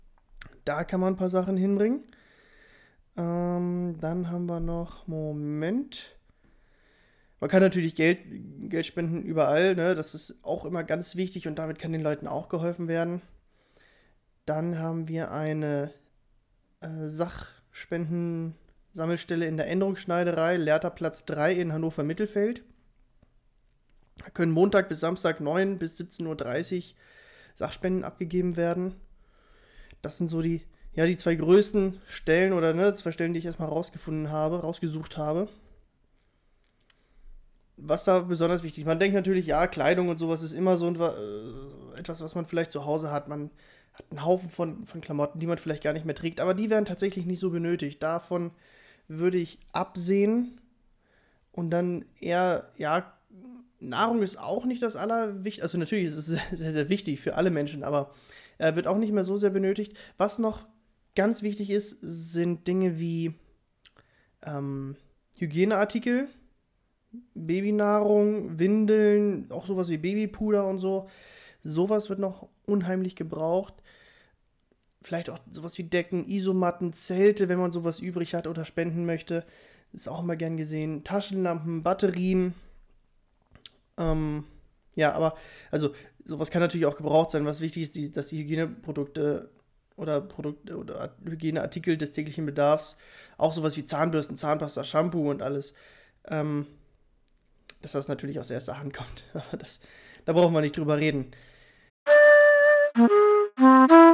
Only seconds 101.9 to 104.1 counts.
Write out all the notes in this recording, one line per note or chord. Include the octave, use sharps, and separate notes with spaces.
D5
A#3
G#4
C4
E4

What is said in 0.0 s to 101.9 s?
Da kann man ein paar Sachen hinbringen. Ähm, dann haben wir noch, Moment. Man kann natürlich Geld, Geld spenden überall, ne? das ist auch immer ganz wichtig und damit kann den Leuten auch geholfen werden. Dann haben wir eine äh, Sachspendensammelstelle in der Änderungsschneiderei, Lehrterplatz 3 in Hannover Mittelfeld. Können Montag bis Samstag 9 bis 17.30 Uhr Sachspenden abgegeben werden. Das sind so die, ja, die zwei größten Stellen oder ne, zwei Stellen, die ich erstmal rausgefunden habe, rausgesucht habe. Was da besonders wichtig, man denkt natürlich, ja, Kleidung und sowas ist immer so äh, etwas, was man vielleicht zu Hause hat. Man hat einen Haufen von, von Klamotten, die man vielleicht gar nicht mehr trägt, aber die werden tatsächlich nicht so benötigt. Davon würde ich absehen und dann eher, ja, Nahrung ist auch nicht das Allerwichtigste. Also natürlich ist es sehr, sehr wichtig für alle Menschen, aber äh, wird auch nicht mehr so sehr benötigt. Was noch ganz wichtig ist, sind Dinge wie ähm, Hygieneartikel, Babynahrung, Windeln, auch sowas wie Babypuder und so. Sowas wird noch unheimlich gebraucht. Vielleicht auch sowas wie Decken, Isomatten, Zelte, wenn man sowas übrig hat oder spenden möchte. Ist auch immer gern gesehen. Taschenlampen, Batterien ähm, ja, aber, also, sowas kann natürlich auch gebraucht sein. Was wichtig ist, die, dass die Hygieneprodukte oder Produkte oder Hygieneartikel des täglichen Bedarfs, auch sowas wie Zahnbürsten, Zahnpasta, Shampoo und alles, ähm, dass das natürlich aus erster Hand kommt. Aber das, da brauchen wir nicht drüber reden.